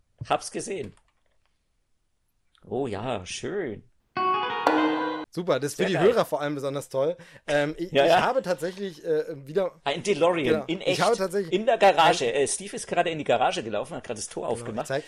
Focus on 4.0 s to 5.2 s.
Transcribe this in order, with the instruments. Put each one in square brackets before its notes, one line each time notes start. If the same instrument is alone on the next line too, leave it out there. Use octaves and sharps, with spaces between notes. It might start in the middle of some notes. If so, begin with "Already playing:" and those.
[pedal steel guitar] F#4
G#4
B4
A#4
[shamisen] D#3 [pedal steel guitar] B4
[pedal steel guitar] C5
B4